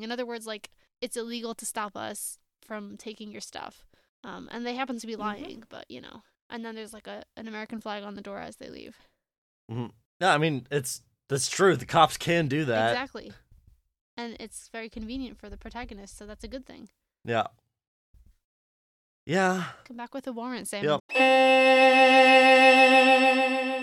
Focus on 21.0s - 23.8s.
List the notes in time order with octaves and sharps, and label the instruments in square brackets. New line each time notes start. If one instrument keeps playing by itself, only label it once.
[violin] C4 E7